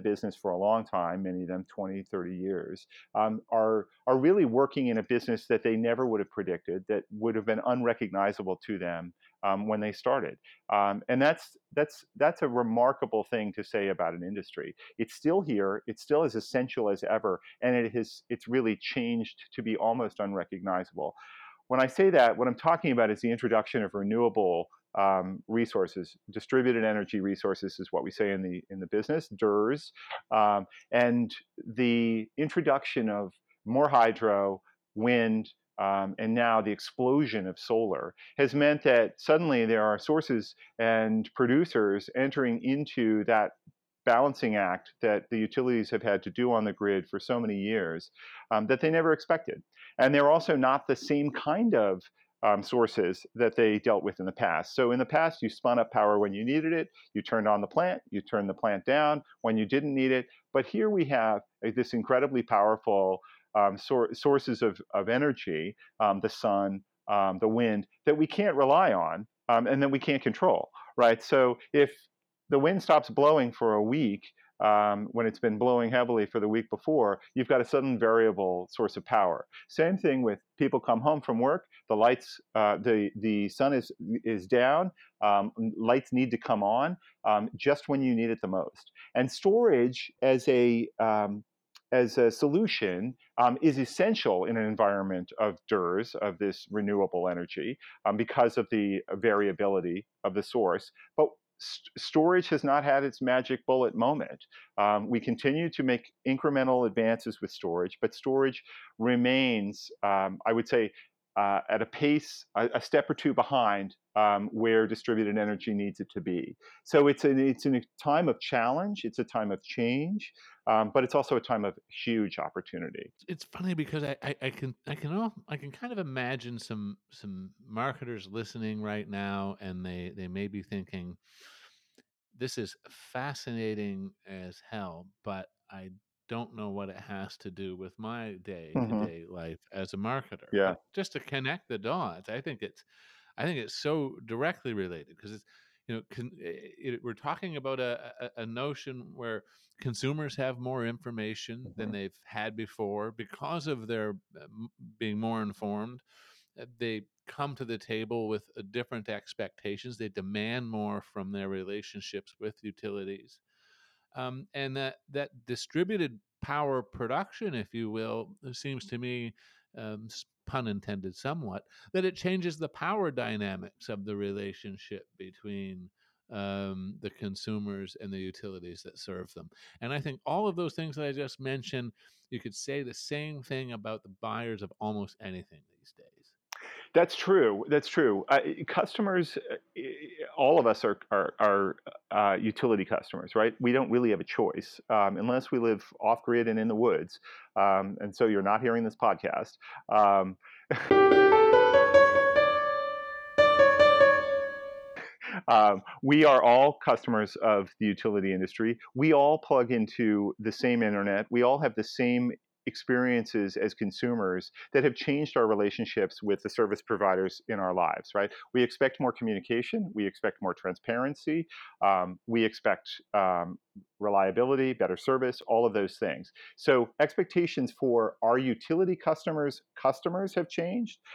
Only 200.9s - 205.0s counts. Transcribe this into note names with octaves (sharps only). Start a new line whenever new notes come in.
G4
G4
A4
B4
C#5
C#5
C#5
D5
D5
C#5
D5
C#5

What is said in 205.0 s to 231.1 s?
um, we are all customers of the utility industry. We all plug into the same internet. We all have the same experiences as consumers that have changed our relationships with the service providers in our lives, right? We expect more communication, we expect more transparency, um, we expect um, reliability, better service, all of those things. So expectations for our utility customers customers have changed.